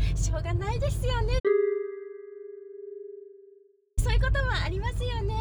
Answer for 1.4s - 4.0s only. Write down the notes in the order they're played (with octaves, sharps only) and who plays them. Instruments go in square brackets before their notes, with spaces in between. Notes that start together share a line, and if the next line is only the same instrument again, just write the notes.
[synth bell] G4 G#4